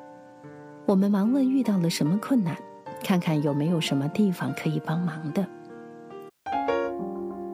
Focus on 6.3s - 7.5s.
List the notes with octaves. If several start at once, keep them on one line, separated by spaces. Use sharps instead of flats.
G5
C#4 F5 G#5
F4 A#4 C#5
F4
G3
F4
F4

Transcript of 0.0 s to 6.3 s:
我们忙问遇到了什么困难，看看有没有什么地方可以帮忙的。